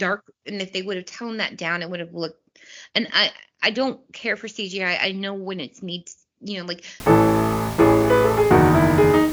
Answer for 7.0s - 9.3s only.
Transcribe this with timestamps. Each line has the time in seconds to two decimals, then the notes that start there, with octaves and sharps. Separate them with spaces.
7.06 A1 A2 E3 A4
7.78 A1 A2 E3 G#4
8.10 B4
8.24 A4
8.38 G#4
8.51 F#1 E2 D#3 F#4
8.75 E4
8.98 G#4
9.14 D#4